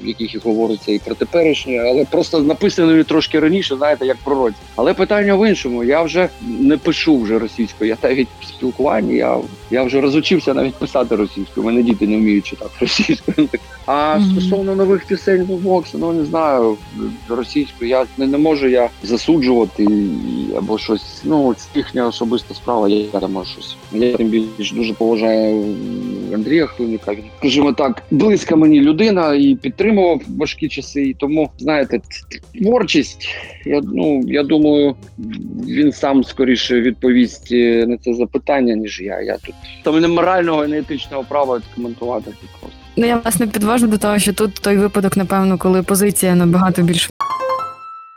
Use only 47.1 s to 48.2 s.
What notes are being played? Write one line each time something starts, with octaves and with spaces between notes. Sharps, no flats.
C#6
C6
C5
C6
E6